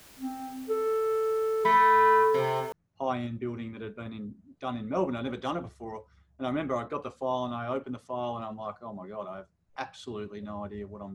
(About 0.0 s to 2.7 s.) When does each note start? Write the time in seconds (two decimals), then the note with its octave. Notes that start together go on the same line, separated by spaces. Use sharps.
0.19 C4
0.69 A4
1.65 A3 B5
2.34 C3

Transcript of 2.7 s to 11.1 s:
high-end building that had been in, done in Melbourne. I'd never done it before." And I remember I got the file and I opened the file and I'm like, "Oh my god, I have absolutely no idea what I'm